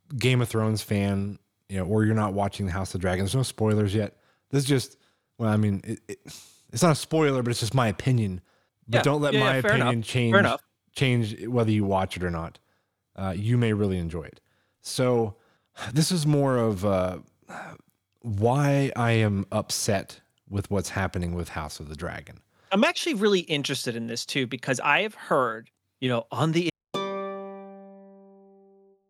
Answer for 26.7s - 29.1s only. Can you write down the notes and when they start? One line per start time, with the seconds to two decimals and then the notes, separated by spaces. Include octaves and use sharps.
26.94 G3 D5 D6